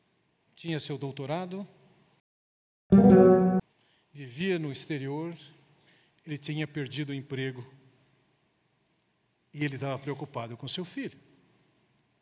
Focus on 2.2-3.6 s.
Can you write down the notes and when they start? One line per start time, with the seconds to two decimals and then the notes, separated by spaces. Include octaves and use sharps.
2.92 G3
2.98 A#3
3.04 B3
3.10 F#3